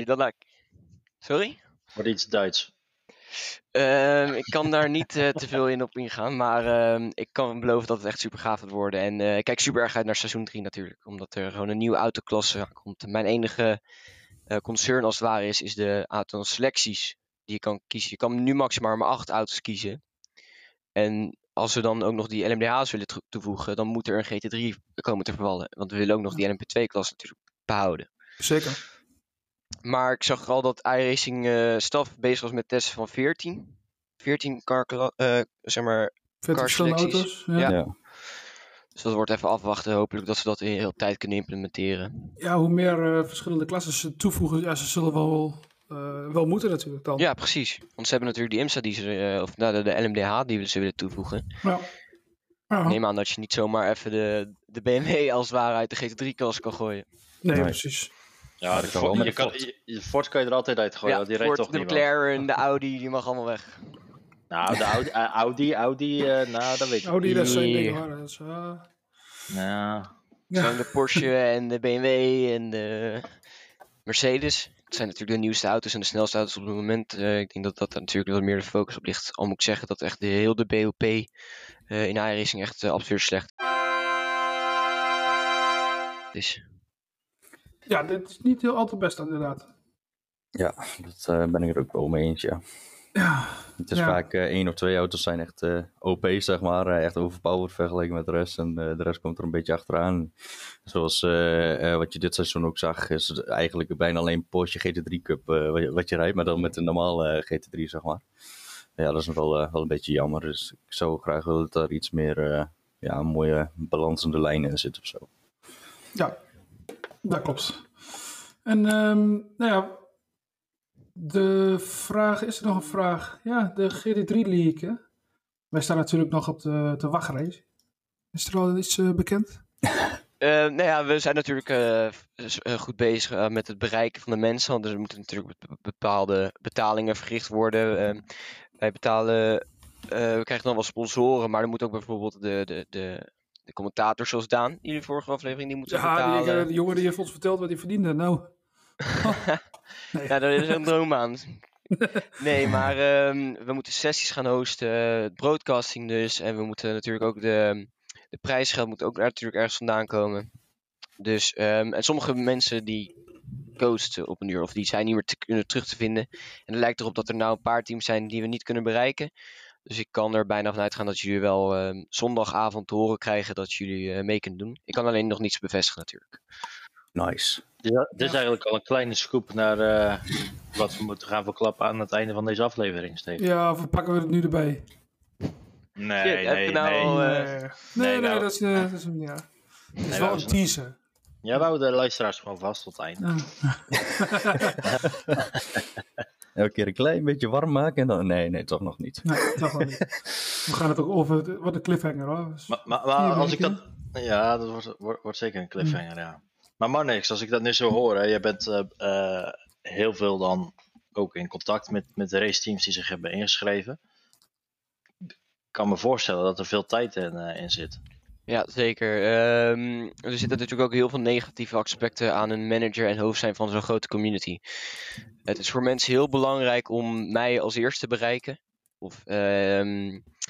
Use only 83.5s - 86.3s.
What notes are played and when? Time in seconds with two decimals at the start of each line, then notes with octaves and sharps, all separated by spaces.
83.60 C4 F4 C5 E5 G5